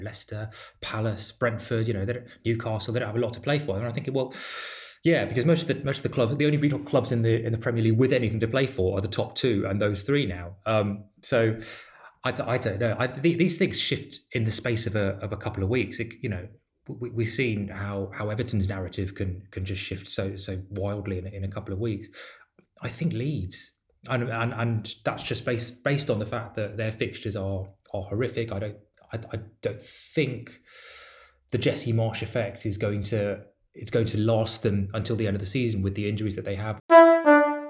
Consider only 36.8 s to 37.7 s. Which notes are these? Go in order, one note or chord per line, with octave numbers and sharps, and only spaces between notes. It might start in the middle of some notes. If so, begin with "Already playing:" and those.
E4
D4